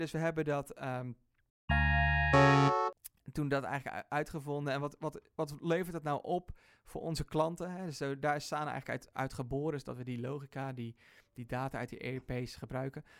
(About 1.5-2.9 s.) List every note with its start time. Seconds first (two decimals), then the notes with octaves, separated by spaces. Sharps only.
1.69 D2 F5 G#5 A#5
2.33 C#3 F#4 A4 C#5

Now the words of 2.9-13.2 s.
toen dat eigenlijk uitgevonden. En wat, wat, wat levert het nou op voor onze klanten? Hè? Dus zo, daar is Sana eigenlijk uit, uit geboren. Dus dat we die logica, die, die data uit die ERP's gebruiken.